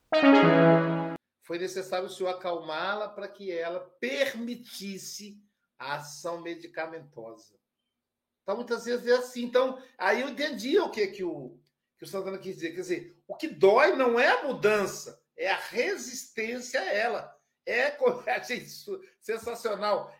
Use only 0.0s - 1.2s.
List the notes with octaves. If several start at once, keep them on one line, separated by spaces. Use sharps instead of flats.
D#4
C#4
G#4
E3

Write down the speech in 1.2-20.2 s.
Foi necessário o senhor acalmá-la para que ela permitisse a ação medicamentosa. Então, muitas vezes é assim. Então, aí eu entendi o que, que, o, que o Santana quis dizer. Quer dizer, o que dói não é a mudança, é a resistência a ela. É, achei sensacional.